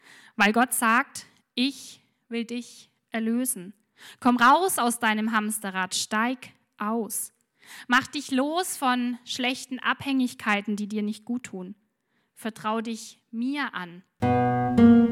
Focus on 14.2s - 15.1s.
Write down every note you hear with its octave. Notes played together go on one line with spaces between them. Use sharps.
B2
A#3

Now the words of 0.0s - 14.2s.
Weil Gott sagt, ich will dich erlösen. Komm raus aus deinem Hamsterrad, steig aus. Mach dich los von schlechten Abhängigkeiten, die dir nicht gut tun. Vertrau dich mir an,